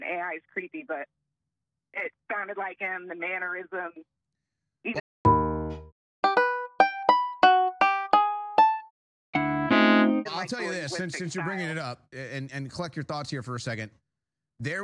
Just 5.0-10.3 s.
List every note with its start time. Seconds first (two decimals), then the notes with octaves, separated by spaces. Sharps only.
5.25 D#2 B5
6.24 G4
6.37 B4
6.80 G5
7.09 B5
7.43 F#4
7.81 G4
8.13 G#4
8.58 A5
9.35 D2 D4 E4 F#5
9.71 G#3 A3 C4 C#4 D#4 F4 E5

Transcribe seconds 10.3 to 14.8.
I'll like tell you this, since, since you're bringing it up, and, and collect your thoughts here for a second. There